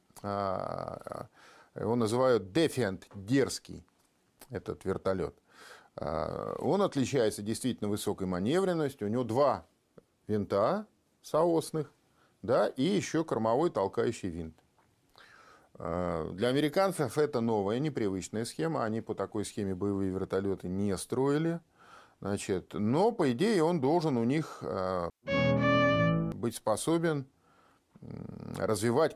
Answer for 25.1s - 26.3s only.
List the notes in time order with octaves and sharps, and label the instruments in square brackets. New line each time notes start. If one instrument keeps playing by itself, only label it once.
[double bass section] E2 B2 G#3 C#4 [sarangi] C#5
[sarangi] D5
[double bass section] A1 A2 E3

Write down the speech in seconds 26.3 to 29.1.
быть способен развивать